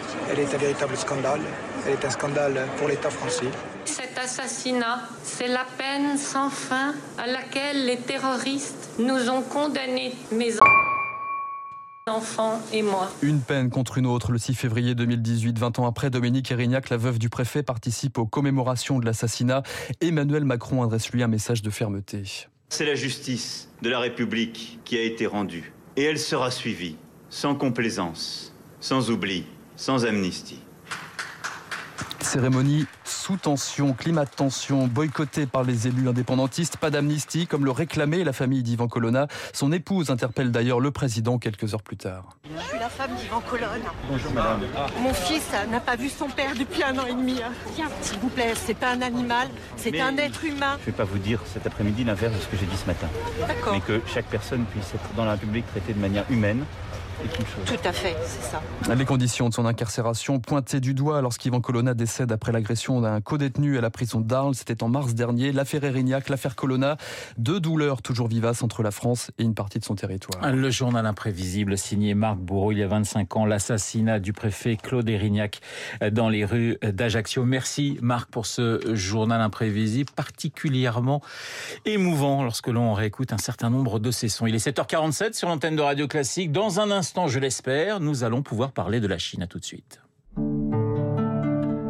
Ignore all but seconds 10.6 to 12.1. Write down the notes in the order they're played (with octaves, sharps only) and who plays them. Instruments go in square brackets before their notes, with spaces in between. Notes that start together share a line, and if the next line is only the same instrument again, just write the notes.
[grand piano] C#6 D7